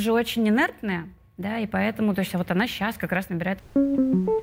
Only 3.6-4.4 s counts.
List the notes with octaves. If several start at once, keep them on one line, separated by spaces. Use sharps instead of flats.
C#4
C4
F#3
A4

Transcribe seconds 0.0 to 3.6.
же очень инертная, да, и поэтому, то есть вот она сейчас как раз набирает